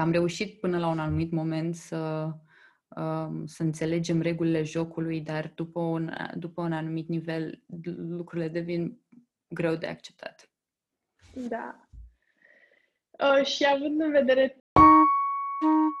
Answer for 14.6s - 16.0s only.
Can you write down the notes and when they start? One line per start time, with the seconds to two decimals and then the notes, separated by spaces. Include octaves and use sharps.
14.76 D#4 C#6
15.62 D#4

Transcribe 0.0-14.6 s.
am reușit până la un anumit moment să Um, să înțelegem regulile jocului, dar după un, după un anumit nivel lucrurile devin greu de acceptat. Da. Uh, și având în vedere